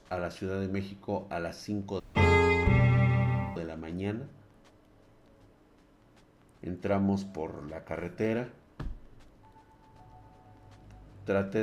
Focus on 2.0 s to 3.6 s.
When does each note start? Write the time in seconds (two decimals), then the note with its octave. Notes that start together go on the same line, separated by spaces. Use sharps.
2.16 F2 G#4
2.66 B2 G3